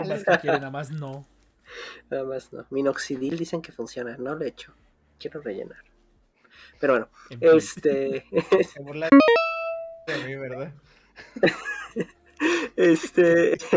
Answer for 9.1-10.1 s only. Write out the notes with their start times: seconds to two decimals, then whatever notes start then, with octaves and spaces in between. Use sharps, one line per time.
9.12 C#4
9.20 D#5
9.28 A#4
9.36 E5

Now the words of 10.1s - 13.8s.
de mí, ¿verdad? Este,